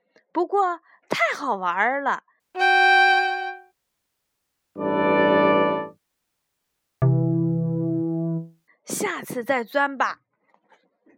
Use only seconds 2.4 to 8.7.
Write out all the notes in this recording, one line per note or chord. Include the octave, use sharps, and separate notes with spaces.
F#4 G5
A1 G2 A4 B4 D5
C3 E3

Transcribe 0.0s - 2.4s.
不过太好玩了，